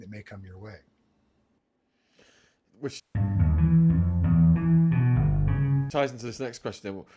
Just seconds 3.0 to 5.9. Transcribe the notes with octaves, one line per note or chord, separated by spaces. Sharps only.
G2
D#2
E3
F2
E2
E3
B2
G1
C#3